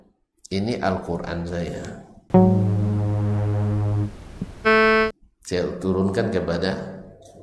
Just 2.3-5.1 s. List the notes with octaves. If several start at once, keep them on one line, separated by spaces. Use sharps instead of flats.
G#2 F#3
A3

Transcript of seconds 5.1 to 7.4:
Saya turunkan kepada